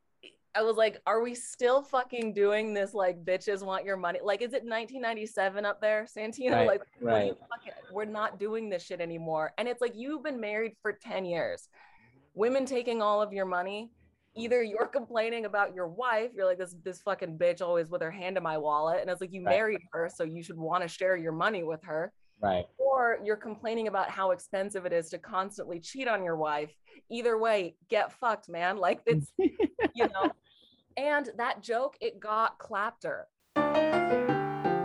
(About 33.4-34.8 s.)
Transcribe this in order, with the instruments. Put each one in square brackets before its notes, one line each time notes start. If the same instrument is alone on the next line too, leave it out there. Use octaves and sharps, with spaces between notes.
[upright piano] D2 D4 D5
D#4 D#5
D2 F4 F5
B3 B4
D3 G4
F3 G4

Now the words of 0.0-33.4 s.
I was like, are we still fucking doing this? Like, bitches want your money. Like, is it 1997 up there, Santino? Right, like, what are you right. fucking- we're not doing this shit anymore. And it's like, you've been married for 10 years. Women taking all of your money. Either you're complaining about your wife, you're like this this fucking bitch always with her hand in my wallet, and it's like you Right. married her, so you should want to share your money with her Right. or you're complaining about how expensive it is to constantly cheat on your wife. Either way, get fucked, man. Like it's, you know. And that joke, it got clapter.